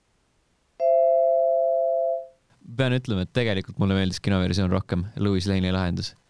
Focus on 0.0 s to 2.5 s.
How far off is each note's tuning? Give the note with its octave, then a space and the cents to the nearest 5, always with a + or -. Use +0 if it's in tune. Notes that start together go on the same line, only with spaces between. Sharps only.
C5 +0 E5 +25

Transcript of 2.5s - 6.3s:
pean ütlema, et tegelikult mulle meeldis kinoversioon rohkem, Louis Lane'i lahendus.